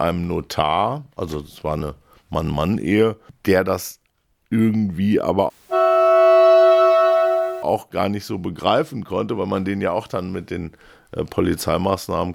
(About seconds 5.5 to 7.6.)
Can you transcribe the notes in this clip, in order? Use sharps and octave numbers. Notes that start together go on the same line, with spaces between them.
F#4 E5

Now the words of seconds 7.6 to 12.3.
auch gar nicht so begreifen konnte, weil man den ja auch dann mit den äh, Polizeimaßnahmen